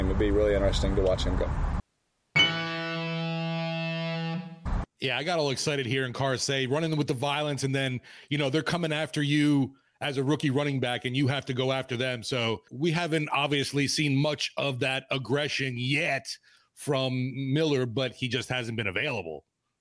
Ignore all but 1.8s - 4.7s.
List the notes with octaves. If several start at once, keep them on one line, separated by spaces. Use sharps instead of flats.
E3 C#7 F#7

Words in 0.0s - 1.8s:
It'd be really interesting to watch him go.